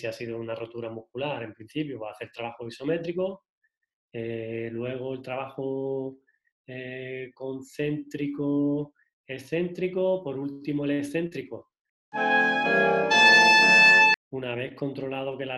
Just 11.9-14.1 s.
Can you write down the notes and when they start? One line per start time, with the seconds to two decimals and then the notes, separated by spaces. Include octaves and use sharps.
12.14 D3 F3 A3 C4 G#5
12.61 G2 E3 G3 A#3 C#4
13.10 A2 F3 A#3 A5
13.58 F#2 D#3 F#3 A3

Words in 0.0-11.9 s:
si ha sido una rotura muscular, en principio va a hacer trabajo isométrico. Eh, luego el trabajo eh, concéntrico, excéntrico. Por último, el excéntrico.